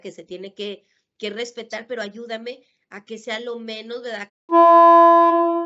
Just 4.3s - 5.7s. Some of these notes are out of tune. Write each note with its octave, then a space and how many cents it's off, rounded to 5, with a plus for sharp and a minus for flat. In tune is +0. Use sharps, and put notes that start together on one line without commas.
E4 +45